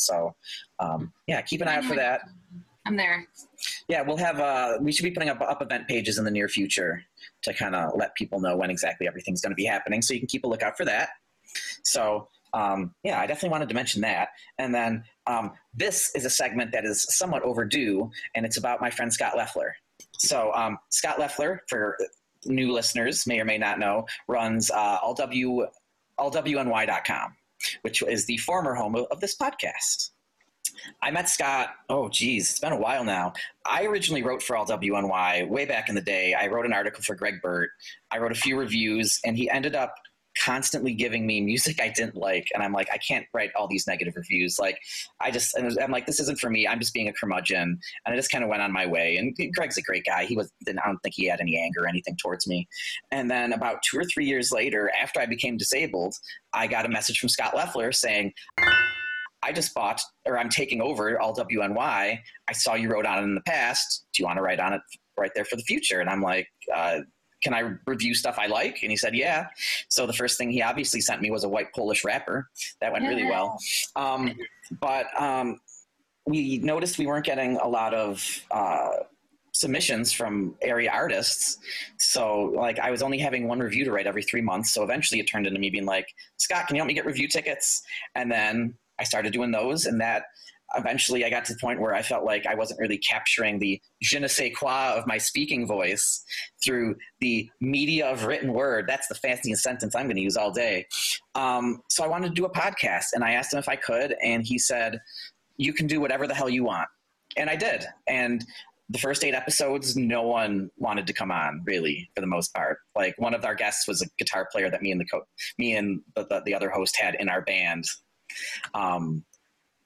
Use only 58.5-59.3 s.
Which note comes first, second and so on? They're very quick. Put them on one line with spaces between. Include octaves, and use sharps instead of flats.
C7 A6 F#6 E7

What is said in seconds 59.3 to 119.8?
I just bought, or I'm taking over all WNY. I saw you wrote on it in the past. Do you want to write on it right there for the future? And I'm like, uh, can I review stuff I like? And he said, yeah. So the first thing he obviously sent me was a white Polish rapper. That went really well. Um, but um, we noticed we weren't getting a lot of uh, submissions from area artists. So like I was only having one review to write every three months. So eventually it turned into me being like, Scott, can you help me get review tickets? And then I started doing those and that eventually I got to the point where I felt like I wasn't really capturing the je ne sais quoi of my speaking voice through the media of written word. That's the fanciest sentence I'm going to use all day. Um, so I wanted to do a podcast and I asked him if I could, and he said, You can do whatever the hell you want. and I did. And the first eight episodes, no one wanted to come on, really, for the most part. Like one of our guests was a guitar player that me and the co- me and the, the, the other host had in our band. Um,